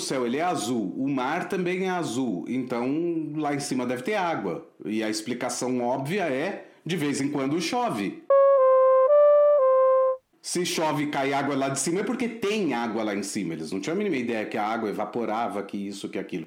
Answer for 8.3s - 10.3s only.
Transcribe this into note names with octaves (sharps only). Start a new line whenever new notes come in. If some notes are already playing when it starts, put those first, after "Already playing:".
Already playing: C#5
C5
D5
C5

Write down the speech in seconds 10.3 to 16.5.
Se chove e cai água lá de cima é porque tem água lá em cima. Eles não tinham a mínima ideia que a água evaporava, que isso, que aquilo.